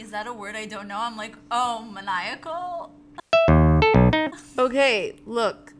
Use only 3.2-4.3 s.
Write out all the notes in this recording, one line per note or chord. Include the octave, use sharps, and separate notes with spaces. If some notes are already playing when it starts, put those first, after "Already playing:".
E5
D#2
A4
B1
D#4